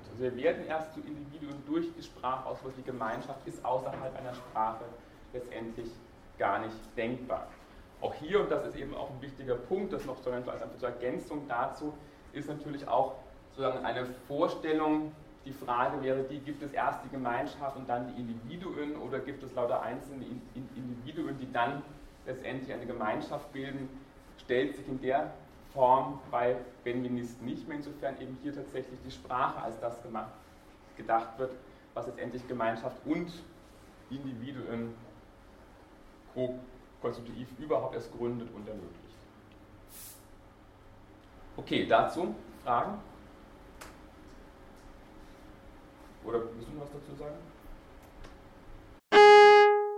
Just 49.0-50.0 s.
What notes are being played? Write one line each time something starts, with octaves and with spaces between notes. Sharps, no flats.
G#4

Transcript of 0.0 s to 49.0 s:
Also wir werden erst zu Individuen durch die Sprache, auch sowas wie Gemeinschaft ist außerhalb einer Sprache letztendlich gar nicht denkbar. Auch hier, und das ist eben auch ein wichtiger Punkt, das noch als Ergänzung dazu, ist natürlich auch sozusagen eine Vorstellung, die Frage wäre die, gibt es erst die Gemeinschaft und dann die Individuen oder gibt es lauter einzelne Individuen, die dann letztendlich eine Gemeinschaft bilden, stellt sich in der Form bei Benveniste nicht mehr, insofern eben hier tatsächlich die Sprache als das gemacht, gedacht wird, was letztendlich Gemeinschaft und Individuen konstitutiv überhaupt erst gründet und ermöglicht. Okay, dazu Fragen? Oder du noch was dazu sagen?